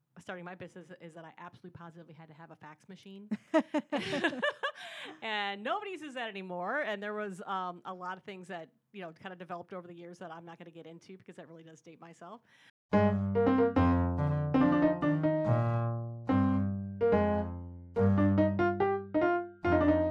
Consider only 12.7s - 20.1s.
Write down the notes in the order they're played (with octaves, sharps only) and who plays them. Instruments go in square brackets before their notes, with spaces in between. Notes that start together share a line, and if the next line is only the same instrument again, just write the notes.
[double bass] G2 [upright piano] G#3
[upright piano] A#3
C4
A#3
[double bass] F2 [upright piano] C4
[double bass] D3
[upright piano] C4
[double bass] F3 [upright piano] D4
[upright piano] D4
D#4
[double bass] D#3 [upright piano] D4
[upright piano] D#4
[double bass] A#2
[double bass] G2 [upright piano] C4
[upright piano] A#3
[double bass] F2 [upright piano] G#3
[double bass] G2 [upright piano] A#3
[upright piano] D4
D#4
F4
G4
D#4
F4
[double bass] F2 [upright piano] F4
[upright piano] D#4
D4
D#4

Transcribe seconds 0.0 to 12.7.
starting my business is that I absolutely positively had to have a fax machine. and nobody uses that anymore. And there was um, a lot of things that you know kind of developed over the years that I'm not going to get into because that really does date myself.